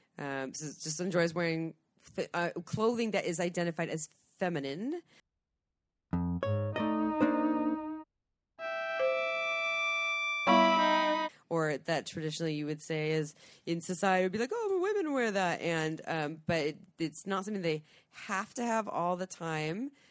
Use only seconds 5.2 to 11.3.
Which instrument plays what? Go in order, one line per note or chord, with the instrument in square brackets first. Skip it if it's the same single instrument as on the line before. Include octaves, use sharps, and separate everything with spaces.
[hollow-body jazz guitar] F2
[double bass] G#2 [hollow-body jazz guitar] C#5
[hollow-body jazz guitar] A3 D5 D#5 [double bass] D#4
[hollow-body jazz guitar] A#3 D4 C5
[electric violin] E5 [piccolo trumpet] G5
[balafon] C5 [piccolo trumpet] D6
[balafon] G3 B3 C#6 [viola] E4 E5 [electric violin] B5
[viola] D#4 [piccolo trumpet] G5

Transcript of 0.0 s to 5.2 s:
Um, just just enjoys wearing uh, clothing that is identified as feminine,